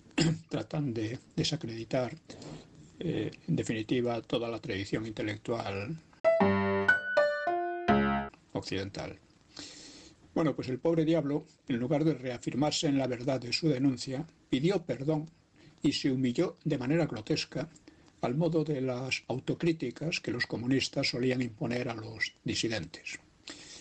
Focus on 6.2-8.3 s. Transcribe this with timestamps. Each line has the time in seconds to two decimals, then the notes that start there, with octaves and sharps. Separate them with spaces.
6.24 E5
6.40 G2
6.88 F#6
7.17 D5
7.47 F4
7.88 C#2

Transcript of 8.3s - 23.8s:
occidental. Bueno, pues el pobre diablo, en lugar de reafirmarse en la verdad de su denuncia, pidió perdón y se humilló de manera grotesca al modo de las autocríticas que los comunistas solían imponer a los disidentes.